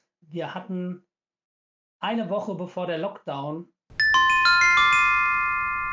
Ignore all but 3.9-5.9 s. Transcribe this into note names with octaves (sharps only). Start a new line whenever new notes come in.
A6
C6
D#7
F6
C7
D6
D#7